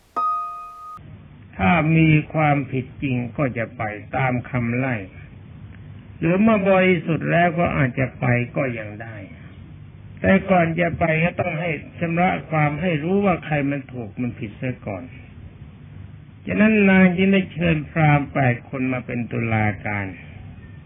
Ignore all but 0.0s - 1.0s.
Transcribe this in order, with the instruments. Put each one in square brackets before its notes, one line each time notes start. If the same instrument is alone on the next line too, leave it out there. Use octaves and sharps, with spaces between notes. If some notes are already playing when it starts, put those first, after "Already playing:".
[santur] D#6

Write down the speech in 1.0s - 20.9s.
ถ้ามีความผิดจริงก็จะไปตามคำไล่หรือเมื่อบริสุทธิ์แล้วก็อาจจะไปก็ยังได้แต่ก่อนจะไปก็ต้องให้ชำระความให้รู้ว่าใครมันถูกมันผิดเสียก่อนฉะนั้นนางจึงได้เชิญพรามแปดคนมาเป็นตุลาการ